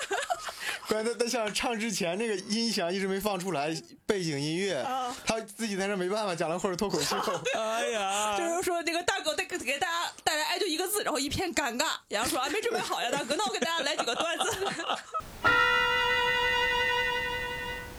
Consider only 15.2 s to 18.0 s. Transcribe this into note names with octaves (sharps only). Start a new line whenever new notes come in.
B4 A#5 E6 F6 A#6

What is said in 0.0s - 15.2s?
关键他他想唱之前那个音响一直没放出来，背景音乐，啊他自己在那没办法讲了会儿脱口秀。哎呀，就是说那个大哥带给给大家带来哎就一个字，然后一片尴尬，然后说啊没准备好呀，大哥，那我给大家来几个段子，